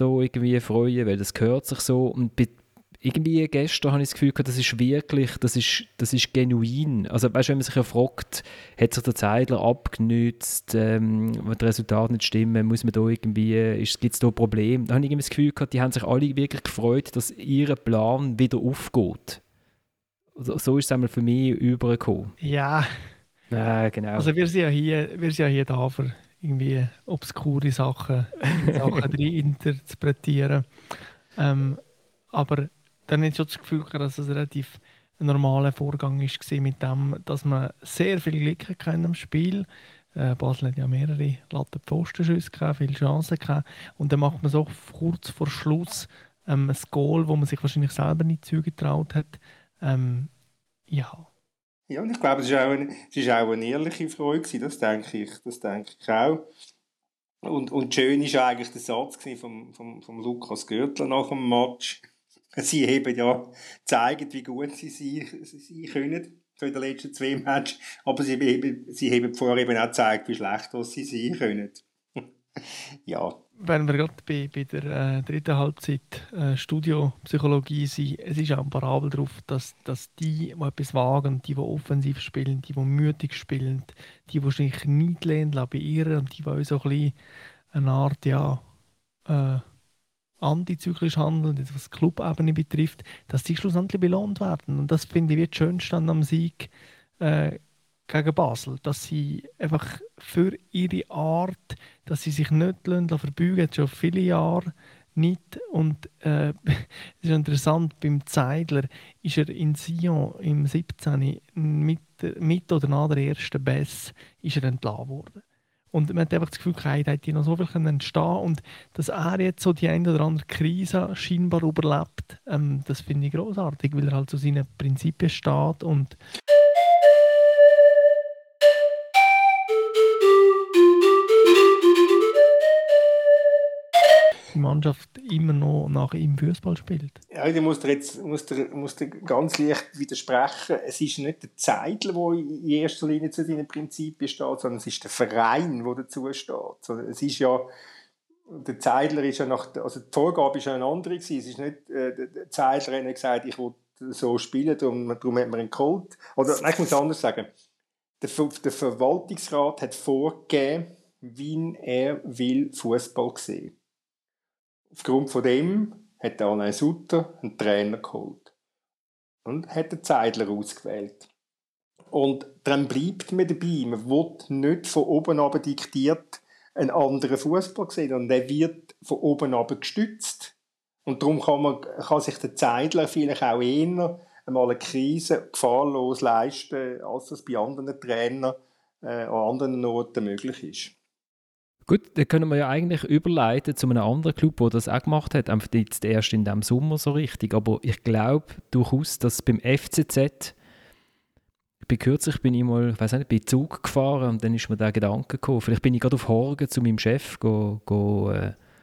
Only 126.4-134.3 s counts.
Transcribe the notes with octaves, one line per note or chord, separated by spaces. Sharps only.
D5
F5
D5
D5
G5
A4
A4
G4
F4
G4
A4
F4
G4
F4
F4
G4
A4
D5
D#5
D5
F5
D5
D#5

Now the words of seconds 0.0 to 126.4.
irgendwie freuen, weil das gehört sich so. Und bei, irgendwie gestern habe ich das Gefühl gehabt, das ist wirklich, das ist, das ist genuin. Also weißt, wenn man sich ja fragt, hat sich der Zeidler abgenützt, ähm, wenn die Resultate nicht stimmen, muss man da irgendwie, gibt es da Probleme? Da habe ich irgendwie das Gefühl gehabt, die haben sich alle wirklich gefreut, dass ihr Plan wieder aufgeht. Also, so ist es einmal für mich übergekommen. Ja. Ja, genau. Also wir sind ja hier, wir sind ja hier da für irgendwie obskure Sachen, Sachen interpretieren. Ähm, aber dann hatte ich das Gefühl, dass es relativ ein normaler Vorgang war mit dem, dass man sehr viel Glück hatte im Spiel. Äh, Basel hat ja mehrere Lattenpfostenschüsse gehabt, viele Chancen gehabt. Und dann macht man so kurz vor Schluss ähm, ein Goal, wo man sich wahrscheinlich selber nicht zugetraut hat. Ähm, ja. Ja, und ich glaube, es war auch, eine, auch eine ehrliche Freude, das denke ich, das denke ich auch. Und, und schön war eigentlich der Satz von vom, vom Lukas Görtler nach dem Match sie eben ja zeigen, wie gut sie sein, können für die letzten zwei Matches, aber sie eben, sie haben vorher eben auch gezeigt, wie schlecht sie sein können. ja. Wenn wir gerade bei, bei der äh, dritten Halbzeit äh, Studiopsychologie sind, es ist auch ein Parabel darauf, dass, dass die, die etwas wagen, die, die offensiv spielen, die, die mütig spielen, die, die sich nicht lehnen bei ihr und die, die auch so ein bisschen eine Art, ja, äh, antizyklisch handeln, was die Clubebene betrifft, dass die schlussendlich belohnt werden. Und das finde ich wie das Schönste am Sieg äh, gegen Basel, dass sie einfach für ihre Art, dass sie sich nicht lassen, verbeugen, schon viele Jahre nicht. Und äh, es ist interessant, beim Zeidler ist er in Sion im 17. mit, mit oder nach der ersten Bess ist er entlassen worden. Und man hat einfach das Gefühl, er hätte noch so viel entstehen und dass er jetzt so die eine oder andere Krise scheinbar überlebt, ähm, das finde ich großartig, weil er halt zu seinen Prinzipien steht und